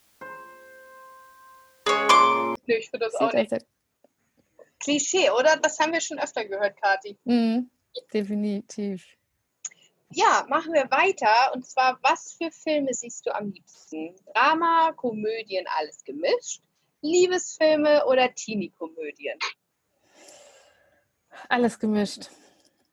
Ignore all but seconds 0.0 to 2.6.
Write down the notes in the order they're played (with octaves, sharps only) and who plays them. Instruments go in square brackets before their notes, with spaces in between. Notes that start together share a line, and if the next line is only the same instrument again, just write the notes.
[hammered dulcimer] C5
[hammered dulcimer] C#3 G#3 [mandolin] G#4 C#5
[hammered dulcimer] A#2 A4 [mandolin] C6 D6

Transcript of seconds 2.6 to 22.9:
Nö, ich finde das Ich auch nicht. das ja, Klischee, oder? Das haben wir schon öfter gehört, Kathi. Mhm, definitiv. Ja, machen wir weiter. Und zwar, was für Filme siehst du am liebsten? Drama, Komödien, alles gemischt? Liebesfilme oder Teenie-Komödien? Alles gemischt.